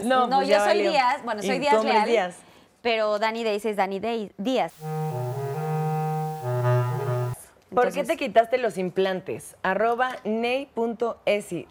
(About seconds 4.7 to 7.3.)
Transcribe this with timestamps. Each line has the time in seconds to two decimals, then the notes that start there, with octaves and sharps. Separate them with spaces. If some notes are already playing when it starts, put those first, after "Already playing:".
4.79 D#3
5.11 B2
5.33 C#3
5.54 D#3
6.41 B2
6.62 B2
6.83 B2
6.91 D#3
6.97 C#3
7.05 B2